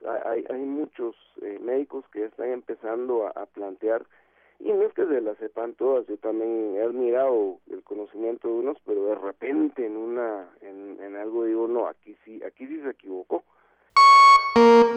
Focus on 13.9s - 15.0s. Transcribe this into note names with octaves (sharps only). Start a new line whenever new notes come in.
C#6
A#3